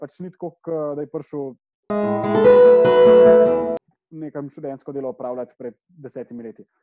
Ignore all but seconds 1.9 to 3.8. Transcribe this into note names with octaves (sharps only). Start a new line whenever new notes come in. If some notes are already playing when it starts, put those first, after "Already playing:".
Already playing: G#3 D#5
A2
G#3
A4
F#3 B4
A3
F#3 B4
A3
A3
E2